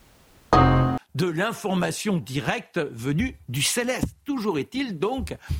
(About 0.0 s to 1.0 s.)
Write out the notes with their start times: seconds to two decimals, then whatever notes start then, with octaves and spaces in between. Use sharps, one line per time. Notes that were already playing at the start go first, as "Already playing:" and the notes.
0.53 F1 F#3 C4 D#4 F#4 G#4 D#5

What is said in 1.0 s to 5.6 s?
de l'information directe venue du céleste. Toujours est-il donc